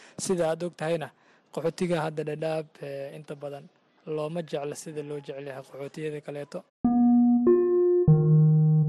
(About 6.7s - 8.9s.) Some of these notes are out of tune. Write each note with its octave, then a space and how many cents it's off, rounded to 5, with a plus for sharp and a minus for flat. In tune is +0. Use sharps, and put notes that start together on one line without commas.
B3 -40
F4 +30
D#3 -5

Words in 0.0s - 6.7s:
Sida aad og tahayna qaxootiga hadda dhadhaab inta badan looma jecla sida loo jecel yahay qaxootiyada kaleeto.